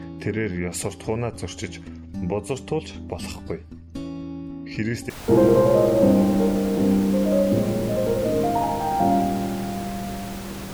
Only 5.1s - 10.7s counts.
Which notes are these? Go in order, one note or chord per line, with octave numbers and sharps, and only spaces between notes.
C2 A#2 G#3 A#4
C5
A#4
C5
C#5
D#5
C5
C#5
G2 G3 C4 C5
C5
A#4
G2 G3 C4
C5
D#5
C#5
A#1 A#2 G#3 C4
D#5
C5
A#4
C5
G#2 D#3 G#3 C#4 D#5
F5
A#5
G#5
G5
A#2 G3 C#4 F5